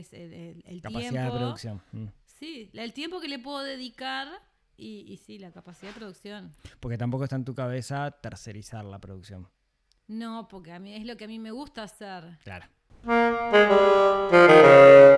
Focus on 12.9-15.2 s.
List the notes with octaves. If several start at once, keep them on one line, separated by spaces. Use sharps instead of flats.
A#3
G#3
G3
F3
D#3
C#3